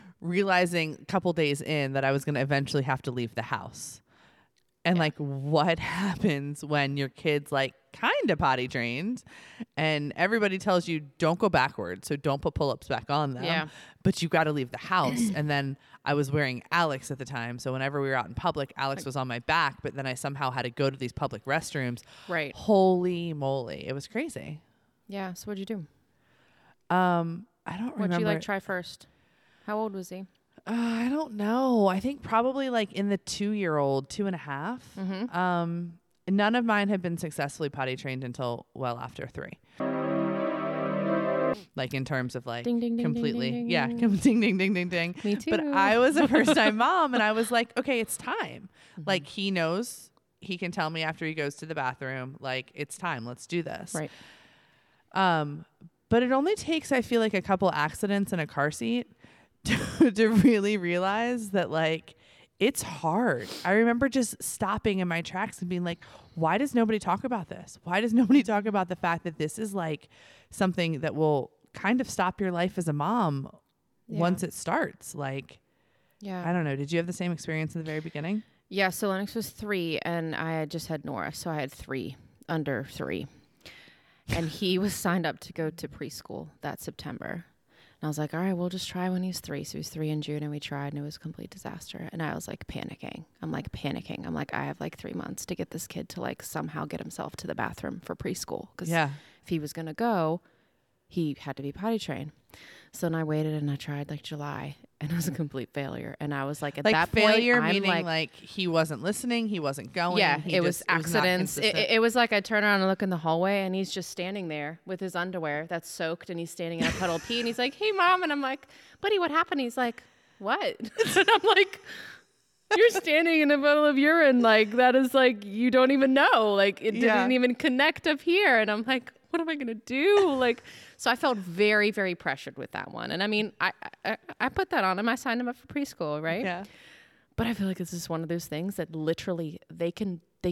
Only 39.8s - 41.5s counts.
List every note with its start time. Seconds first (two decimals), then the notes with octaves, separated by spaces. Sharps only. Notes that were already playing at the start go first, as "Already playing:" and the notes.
Already playing: D#3 G3 C4 E4 C#5 D#5
40.35 D5 E5
41.05 C5 D5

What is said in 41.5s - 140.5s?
like in terms of like Ding, ding, ding, completely, yeah, ding. ding, ding, ding, ding. Me But. I was a first time mom, and I was like, okay, it's time. Mm-hmm. Like he knows, he can tell me after he goes to the bathroom, like it's time. Let's do this. Right. Um, but it only takes, I feel like, a couple accidents in a car seat to, to really realize that, like, it's hard. I remember just stopping in my tracks and being like, why does nobody talk about this? Why does nobody talk about the fact that this is like something that will kind of stop your life as a mom Yeah. once it starts? Like, Yeah. I don't know. Did you have the same experience in the very beginning? Yeah, so Lennox was three, and I had just had Nora, so I had three under three, and he was signed up to go to preschool that September. And I was like, all right, we'll just try when he's three. So he was three in June, and we tried, and it was a complete disaster. And I was like panicking. I'm like panicking. I'm like, I have like three months to get this kid to like somehow get himself to the bathroom for preschool. Because Yeah. if he was gonna go, he had to be potty trained. So then I waited and I tried like July, and it was a complete failure. And I was like, at Like that failure, point, I'm meaning like, like, he wasn't listening, he wasn't going. yeah, he it was just- not accidents. It, consistent. it was like I turn around and look in the hallway, and he's just standing there with his underwear that's soaked, and he's standing in a puddle of pee, and he's like, "Hey, mom," and I'm like, "Buddy, what happened?" He's like, "What?" and I'm like. You're standing in a puddle of urine, like that is like you don't even know, like it Yeah. didn't even connect up here, and I'm like, what am I gonna do? Like, so I felt very, very pressured with that one, and I mean, I I, I put that on him. I signed him up for preschool, right? yeah. But I feel like this is one of those things that literally they can they